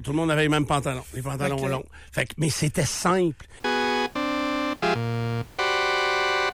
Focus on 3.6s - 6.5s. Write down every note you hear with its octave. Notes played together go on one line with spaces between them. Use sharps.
B3 F#4 G#4 G#5
C4 D4
F3 G#3 F4 G4 G#4 E5
A#2
F#4 G4 C5 D5 F#5 B5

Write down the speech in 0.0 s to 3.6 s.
Tout le monde avait les mêmes pantalons. Les pantalons longs. Fait que, mais c'était simple.